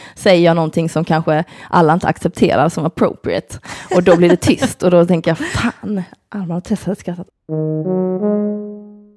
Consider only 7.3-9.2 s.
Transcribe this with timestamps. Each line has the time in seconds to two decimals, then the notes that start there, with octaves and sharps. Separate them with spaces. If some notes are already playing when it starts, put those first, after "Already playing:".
7.49 D#3
7.85 F#3
8.20 G#3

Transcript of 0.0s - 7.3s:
säger jag någonting som kanske alla inte accepterar som appropriate och då blir det tyst och då tänker jag fan, Alma och Tessa hade skrattat